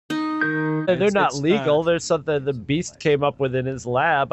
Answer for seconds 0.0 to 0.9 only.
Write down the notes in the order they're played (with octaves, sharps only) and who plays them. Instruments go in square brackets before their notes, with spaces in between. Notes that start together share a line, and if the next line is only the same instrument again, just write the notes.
[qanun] D#4
[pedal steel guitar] D#3 A#4 G6